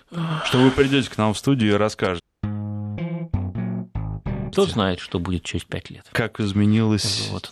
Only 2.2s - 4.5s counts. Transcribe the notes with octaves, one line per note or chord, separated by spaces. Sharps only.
G#2
E3 F3
F#2 B3
A#2 F#3
G#1
D1 B2 G3